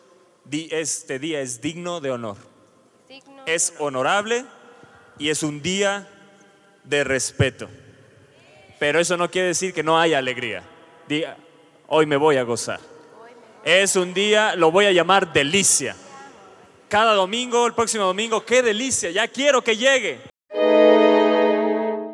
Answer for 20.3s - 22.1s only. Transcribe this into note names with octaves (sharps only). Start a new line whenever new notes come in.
A3 D#4 G#4 B4 D#5